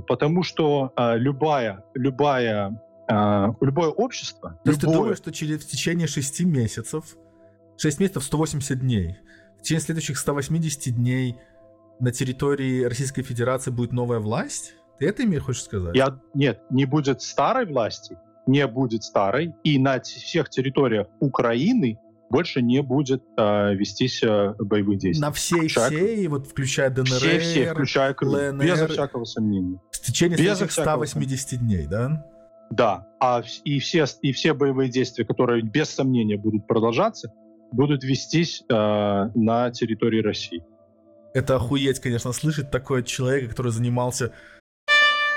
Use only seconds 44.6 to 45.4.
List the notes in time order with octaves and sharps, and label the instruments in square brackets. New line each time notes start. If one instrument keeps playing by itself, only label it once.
[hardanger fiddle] D5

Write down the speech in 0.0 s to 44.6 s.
Потому что э, любая, любая, э, любое общество, То есть ты любое- думаешь, что через в течение 6 месяцев, 6 месяцев 180 дней, в течение следующих 180 дней на территории Российской Федерации будет новая власть? Ты это мне хочешь сказать? Я, нет, не будет старой власти, не будет старой, и на всех территориях Украины больше не будет э, вестись э, боевых действий. На всей Включая- всей, вот включая ДНР, все, все, включая Крым, ЛНР. безо всякого сомнения. в течение Безо следующих всякого 180 дней, да? Да, а и все, и все боевые действия, которые без сомнения будут продолжаться, будут вестись э, на территории России. Это охуеть, конечно, слышать такое от человека, который занимался